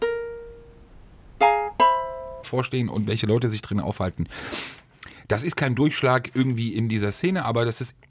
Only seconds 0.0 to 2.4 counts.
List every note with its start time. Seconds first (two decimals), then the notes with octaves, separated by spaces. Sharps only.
0.02 A#4
1.41 G#4 F5 G#5 A#5
1.80 C5 E5 B5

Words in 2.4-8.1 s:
vor davor stehen und welche Leute sich drin aufhalten. Das ist kein Durchschlag irgendwie in dieser Szene, aber das ist